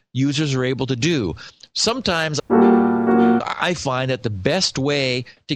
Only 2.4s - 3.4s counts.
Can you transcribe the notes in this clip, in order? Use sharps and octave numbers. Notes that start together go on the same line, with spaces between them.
A#2 G3 A#3 F#4 A4
A#2 F#3 A#3 F#4